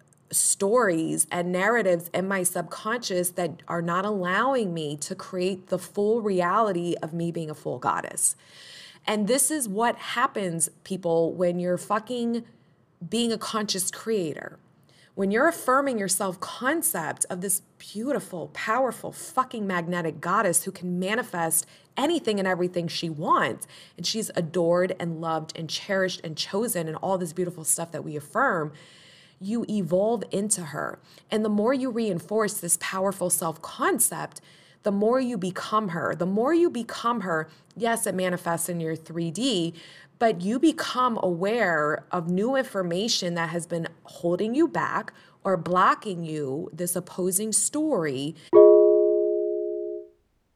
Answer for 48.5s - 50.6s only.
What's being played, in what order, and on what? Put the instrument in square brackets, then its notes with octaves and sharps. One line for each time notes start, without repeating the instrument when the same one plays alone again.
[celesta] F4 G#4 D#5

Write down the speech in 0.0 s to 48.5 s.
stories and narratives in my subconscious that are not allowing me to create the full reality of me being a full goddess. And this is what happens, people, when you're fucking being a conscious creator. When you're affirming your self concept of this beautiful, powerful, fucking magnetic goddess who can manifest anything and everything she wants, and she's adored and loved and cherished and chosen, and all this beautiful stuff that we affirm, you evolve into her. And the more you reinforce this powerful self concept, the more you become her. The more you become her, yes, it manifests in your 3D, but you become aware of new information that has been holding you back or blocking you, this opposing story